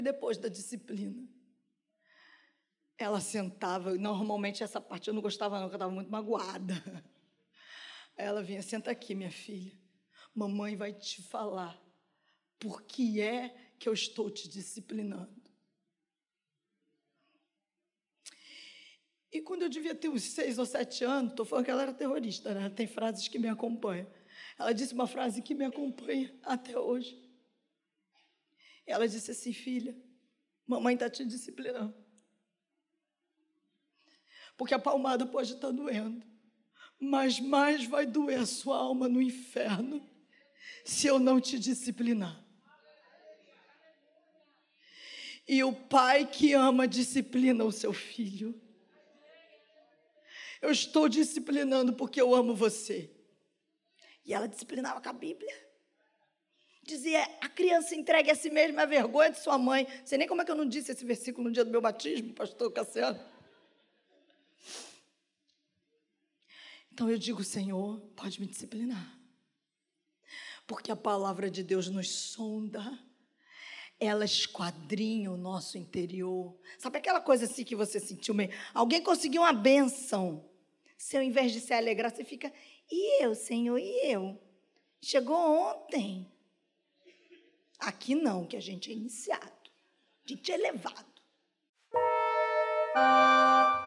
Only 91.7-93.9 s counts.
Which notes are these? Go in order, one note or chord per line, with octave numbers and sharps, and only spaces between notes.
A4 B4 D#5 A#5
C4 G5 D6 F#6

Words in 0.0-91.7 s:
depois da disciplina. Ela sentava, normalmente essa parte eu não gostava não, porque eu estava muito magoada. Ela vinha, senta aqui, minha filha. Mamãe vai te falar por que é que eu estou te disciplinando. E quando eu devia ter uns seis ou sete anos, estou falando que ela era terrorista, né? tem frases que me acompanham. Ela disse uma frase que me acompanha até hoje. Ela disse assim: Filha, mamãe está te disciplinando. Porque a palmada pode estar doendo, mas mais vai doer a sua alma no inferno se eu não te disciplinar. E o pai que ama disciplina o seu filho. Eu estou disciplinando porque eu amo você. E ela disciplinava com a Bíblia. Dizia: a criança entregue a si mesma a vergonha de sua mãe. Não sei nem como é que eu não disse esse versículo no dia do meu batismo, pastor Cassiano. Então eu digo, Senhor, pode me disciplinar. Porque a palavra de Deus nos sonda, ela esquadrinha o nosso interior. Sabe aquela coisa assim que você sentiu meio? Alguém conseguiu uma benção. Se ao invés de se alegrar, você fica, e eu, Senhor, e eu? Chegou ontem. Aqui não, que a gente é iniciado, a gente é elevado.